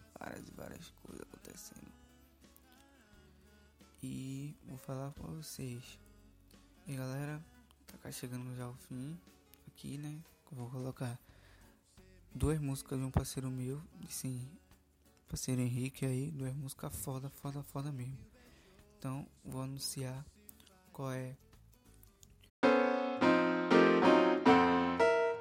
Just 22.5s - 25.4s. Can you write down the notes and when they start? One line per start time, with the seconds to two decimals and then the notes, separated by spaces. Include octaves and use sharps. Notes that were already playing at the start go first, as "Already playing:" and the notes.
22.63 B3 C#4 A4 C5
23.21 F3 C4 D#4
23.71 F3 A3 C4 D#4 G4 A#4
24.02 F#3 C4 C#4 D#4 F4
24.46 F2 C4 A4 F#5 C6
25.00 A#4 E5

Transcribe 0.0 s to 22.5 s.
Várias e várias coisas acontecendo. E vou falar pra vocês. E galera, tá chegando já ao fim aqui, né? vou colocar duas músicas de um parceiro meu, sim, parceiro Henrique aí, duas músicas foda, foda, foda mesmo. Então, vou anunciar qual é.